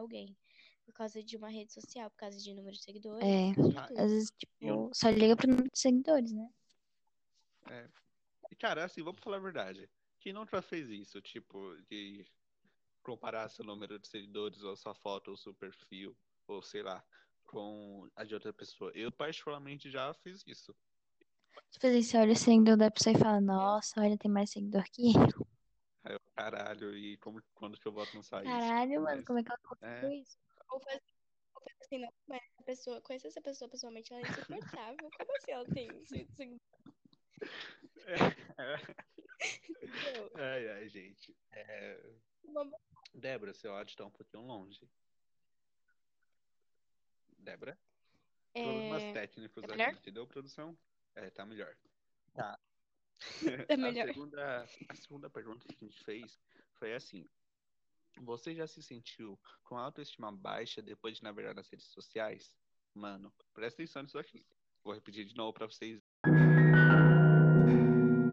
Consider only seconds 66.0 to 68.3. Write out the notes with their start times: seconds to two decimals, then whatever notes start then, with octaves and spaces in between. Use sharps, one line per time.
66.24 D#3 F#3 B3 G#6
66.41 G#6
66.57 A#6
66.73 F#6
66.90 D#3 F#3 B3 F6
67.55 B2 F#3 A#3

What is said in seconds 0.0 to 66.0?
alguém. Por causa de uma rede social, por causa de número de seguidores, É. por causa de tudo. Às vezes, tipo, Eu- só liga pro número de seguidores, né? É. E, cara, assim, vamos falar a verdade. Quem nunca fez isso? Tipo, de comparar seu número de seguidores, ou sua foto, ou seu perfil, ou sei lá, com a de outra pessoa. Eu, particularmente, já fiz isso. Tipo assim, você olha o seguidor da pessoa e fala, nossa, olha, tem mais seguidor que eu. Aí eu, caralho, e como, quando que eu volto no sair? Caralho, mano, Mas- como é que ela conseguiu É. isso? Ou faz, ou faz assim, não, mas a pessoa, conhecer essa pessoa pessoalmente, ela é insuportável. Como assim ela tem entendeu? Ai, ai, gente. É... Débora, seu áudio tá um pouquinho longe. Débora? Problemas É, técnicos tá aqui, melhor? entendeu, produção? É, tá melhor. Tá. A melhor. segunda, a segunda pergunta que a gente fez foi assim: Você já se sentiu com autoestima baixa depois de navegar nas redes sociais? Mano, presta atenção nisso aqui. Vou repetir de novo para vocês